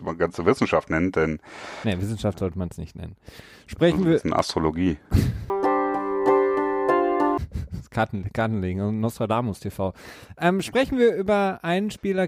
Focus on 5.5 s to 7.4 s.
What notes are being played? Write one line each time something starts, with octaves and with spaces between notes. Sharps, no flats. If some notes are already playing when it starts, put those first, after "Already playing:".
Already playing: G3
D4 G4 C5
G3
D4 G4 C5
D4
F4 C5 F5
D4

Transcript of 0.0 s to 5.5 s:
über ganze Wissenschaft nennt, denn. Nee, Wissenschaft sollte man es nicht nennen. Sprechen wir. Das ist eine Astrologie.